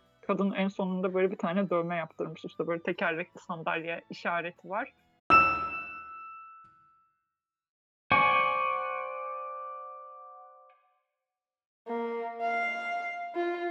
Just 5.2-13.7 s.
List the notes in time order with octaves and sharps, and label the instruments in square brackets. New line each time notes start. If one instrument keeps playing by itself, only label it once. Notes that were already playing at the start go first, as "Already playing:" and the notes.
[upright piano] E6 E7
[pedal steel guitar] C5 D5 F#5 G#5 C#6
[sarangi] A#3
F5
F4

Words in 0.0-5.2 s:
Kadın en sonunda böyle bir tane dövme yaptırmış. İşte böyle tekerlekli sandalye işareti var.